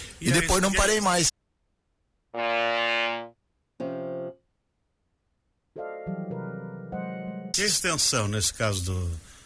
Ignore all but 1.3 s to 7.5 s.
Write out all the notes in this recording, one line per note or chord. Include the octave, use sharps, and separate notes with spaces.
A#2
C3 F3 C#4
F#4 A4 C5 D5 D#5 F5
D#3 E3 F#3 G3 G4 F5
C3 G4 A#4 B4
F#3 G#3 C5 D#5 F#5
G3 G#3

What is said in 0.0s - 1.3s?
E, e depois não parei mais.